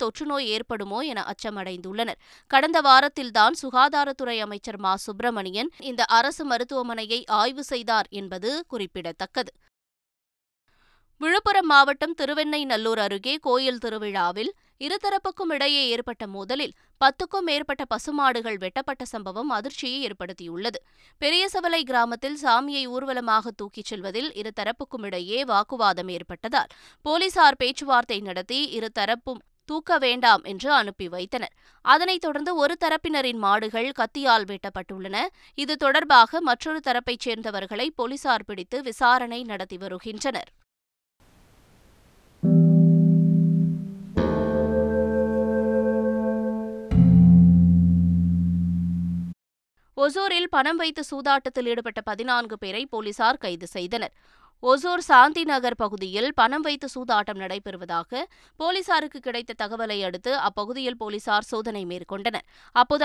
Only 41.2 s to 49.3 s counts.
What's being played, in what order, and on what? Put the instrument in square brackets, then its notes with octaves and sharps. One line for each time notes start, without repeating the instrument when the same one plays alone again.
[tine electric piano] E3 G3 B3
[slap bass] D#2 [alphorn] A3 [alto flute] C5
[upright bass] F2 B2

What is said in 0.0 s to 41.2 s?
தொற்றுநோய் ஏற்படுமோ என அச்சமடைந்துள்ளனர். கடந்த வாரத்தில்தான் சுகாதாரத்துறை அமைச்சர் மா. சுப்பிரமணியன் இந்த அரசு மருத்துவமனையை ஆய்வு செய்தார் என்பது குறிப்பிடத்தக்கது. விழுப்புரம் மாவட்டம் திருவெண்ணைநல்லூர் அருகே கோயில் திருவிழாவில் இருதரப்புக்கும் இடையே ஏற்பட்ட மோதலில் பத்துக்கும் மேற்பட்ட பசுமாடுகள் வெட்டப்பட்ட சம்பவம் அதிர்ச்சியை ஏற்படுத்தியுள்ளது. பெரியசவலை கிராமத்தில் சாமியை ஊர்வலமாக தூக்கிச் செல்வதில் இருதரப்புக்கும் இடையே வாக்குவாதம் ஏற்பட்டதால் போலீசார் பேச்சுவார்த்தை நடத்தி இருதரப்பும் தூக்க வேண்டாம் என்று அனுப்பி வைத்தனர். அதனைத் தொடர்ந்து ஒரு தரப்பினரின் மாடுகள் கத்தியால் வெட்டப்பட்டுள்ளன. இது தொடர்பாக மற்றொரு தரப்பைச் சேர்ந்தவர்களை போலீசார் பிடித்து விசாரணை நடத்தி வருகின்றனர்.